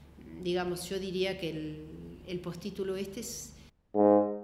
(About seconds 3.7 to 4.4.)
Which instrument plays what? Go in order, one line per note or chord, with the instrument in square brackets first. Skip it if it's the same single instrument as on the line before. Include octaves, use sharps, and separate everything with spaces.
[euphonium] G#2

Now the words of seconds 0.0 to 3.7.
digamos, yo diría que el, postítulo este es,